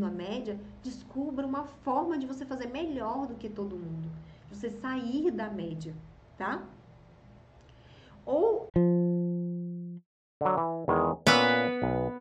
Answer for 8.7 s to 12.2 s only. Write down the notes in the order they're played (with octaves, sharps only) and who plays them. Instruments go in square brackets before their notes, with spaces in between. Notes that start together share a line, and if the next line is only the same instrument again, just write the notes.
[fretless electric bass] F3
[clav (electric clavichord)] D3 F#3
E3
E2 D#3 G#3
[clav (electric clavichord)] A#2 C#4 E5 [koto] B3 B4
[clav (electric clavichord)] B1